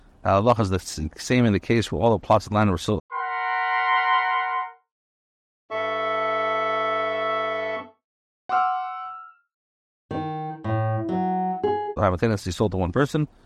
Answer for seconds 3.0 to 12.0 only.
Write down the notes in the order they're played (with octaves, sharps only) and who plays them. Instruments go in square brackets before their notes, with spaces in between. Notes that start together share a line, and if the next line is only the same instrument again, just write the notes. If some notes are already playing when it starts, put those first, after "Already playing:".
[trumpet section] A#4 F#5 B5 C6
[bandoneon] G2 A4 E5 C#6
[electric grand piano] F#5 C6 D6 E6 F6
[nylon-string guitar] D#3
A2
F#3
G#4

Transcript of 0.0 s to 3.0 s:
Allah is the same in the case where all the plots of land were sold,